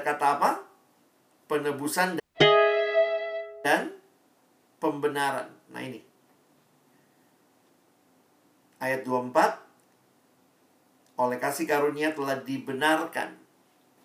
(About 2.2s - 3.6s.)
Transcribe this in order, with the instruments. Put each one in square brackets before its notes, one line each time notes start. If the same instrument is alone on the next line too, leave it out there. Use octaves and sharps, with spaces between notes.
[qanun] G#4 D#5 [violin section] E5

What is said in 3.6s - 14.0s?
dan pembenaran. Nah ini. Ayat 24. oleh kasih karunia telah dibenarkan